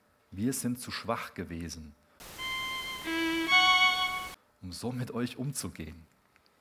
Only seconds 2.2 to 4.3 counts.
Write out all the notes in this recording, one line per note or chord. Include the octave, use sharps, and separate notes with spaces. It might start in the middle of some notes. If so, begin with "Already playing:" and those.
C6
E4
F#5 C#6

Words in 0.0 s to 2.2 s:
wir sind zu schwach gewesen,